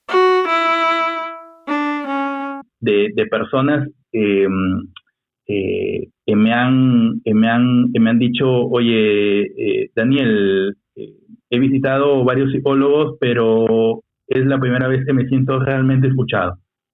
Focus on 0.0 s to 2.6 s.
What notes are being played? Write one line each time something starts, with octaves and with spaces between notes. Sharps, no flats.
F#4
E4
D4
C#4